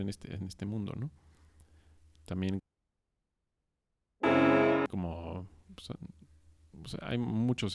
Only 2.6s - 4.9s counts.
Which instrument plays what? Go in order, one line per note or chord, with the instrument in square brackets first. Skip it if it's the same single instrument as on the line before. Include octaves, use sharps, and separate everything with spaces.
[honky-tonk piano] F#2 C#3 [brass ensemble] G#3 C4 [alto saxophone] E4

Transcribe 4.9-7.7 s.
como pues, pues, hay muchos